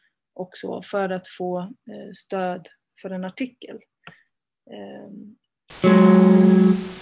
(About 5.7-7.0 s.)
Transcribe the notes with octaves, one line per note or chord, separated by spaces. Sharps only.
F#3 G#3